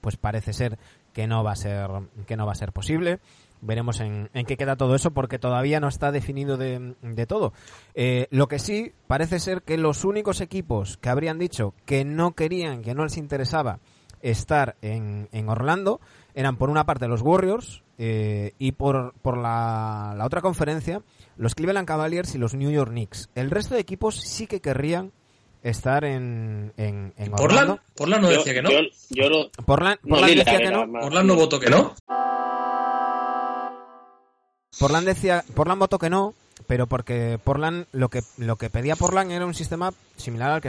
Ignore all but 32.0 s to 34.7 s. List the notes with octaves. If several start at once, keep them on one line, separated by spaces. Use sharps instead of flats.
B3 C4 E4 G4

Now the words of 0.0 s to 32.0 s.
pues parece ser que no va a ser, que no va a ser posible. Veremos en, en qué queda todo eso porque todavía no está definido de, todo. Eh, lo que sí parece ser que los únicos equipos que habrían dicho que no querían, que no les interesaba estar en, en Orlando eran por una parte los Warriors eh, y por, por la, la otra conferencia los Cleveland Cavaliers y los New York Knicks. El resto de equipos sí que querrían estar en, en, en Portland, no Yo- decía que no. Yo, yo Portland, Portland decía que no. Portland no votó que no.